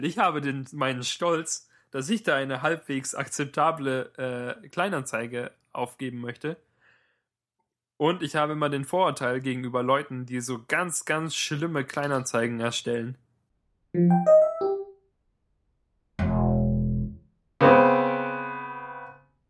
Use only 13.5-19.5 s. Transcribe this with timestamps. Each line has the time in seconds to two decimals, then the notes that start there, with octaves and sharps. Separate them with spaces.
13.94 F3
14.10 G5
14.26 D#5
14.42 E5
14.61 G4
16.19 E1
17.61 C#3 B3 C4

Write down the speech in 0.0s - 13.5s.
Ich habe den, meinen Stolz, dass ich da eine halbwegs akzeptable äh, Kleinanzeige aufgeben möchte. Und ich habe immer den Vorurteil gegenüber Leuten, die so ganz, ganz schlimme Kleinanzeigen erstellen